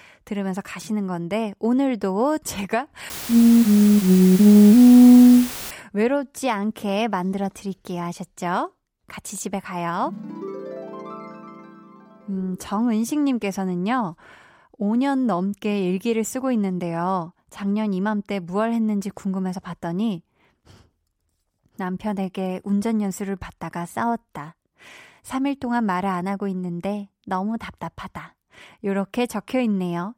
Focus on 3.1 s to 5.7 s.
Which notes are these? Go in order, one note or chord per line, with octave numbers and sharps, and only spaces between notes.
A#3
G#3
F#3
G#3
B3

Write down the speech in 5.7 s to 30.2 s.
외롭지 않게 만들어 드릴게요. 아셨죠? 같이 집에 가요. 음, 정은식님께서는요, 5년 넘게 일기를 쓰고 있는데요. 작년 이맘때 무얼 했는지 궁금해서 봤더니, 남편에게 운전 연수를 받다가 싸웠다. 3일 동안 말을 안 하고 있는데 너무 답답하다. 요렇게 적혀 있네요.